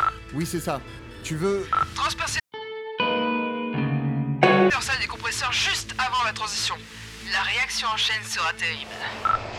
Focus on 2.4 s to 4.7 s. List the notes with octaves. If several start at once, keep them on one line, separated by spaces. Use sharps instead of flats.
A4
G#3 A#3 D#4 B4
D2 C#3
G3 F4 F#4 G#4 A4 B4 C#5 F#5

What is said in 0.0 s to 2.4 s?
Oui, c'est ça. Tu veux... Transpercer